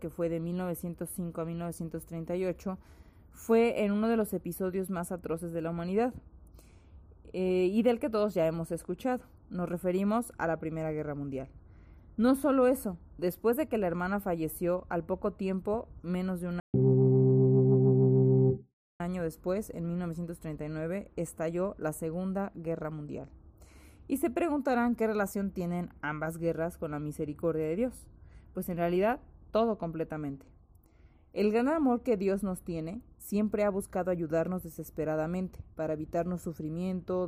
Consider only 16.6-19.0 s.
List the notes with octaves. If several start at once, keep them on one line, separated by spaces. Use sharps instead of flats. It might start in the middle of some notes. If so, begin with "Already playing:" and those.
C3 G3